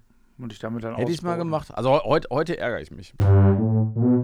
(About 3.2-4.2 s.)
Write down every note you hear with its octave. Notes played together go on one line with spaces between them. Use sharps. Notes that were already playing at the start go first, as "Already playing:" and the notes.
Already playing: G2
A2
A#2
B2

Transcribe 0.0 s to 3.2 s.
Und ich damit dann Hätte ich mal gemacht. Also heute, heute ärgere ich mich.